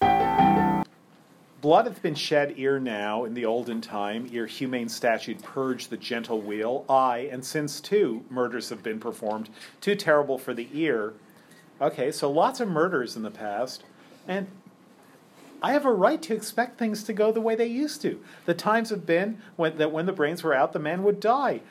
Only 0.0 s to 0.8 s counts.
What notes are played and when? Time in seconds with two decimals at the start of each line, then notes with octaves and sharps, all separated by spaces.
0.01 A1 G4 G5
0.20 A4 A5
0.38 G2 E3 G4 G5
0.56 A4 A5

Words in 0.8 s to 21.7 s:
blood hath been shed ere now in the olden time, ere humane statute purged the gentle wheel. Aye, and since too murders have been performed, too terrible for the ear. Okay, so lots of murders in the past, and I have a right to expect things to go the way they used to. The times have been when, that when the brains were out, the man would die,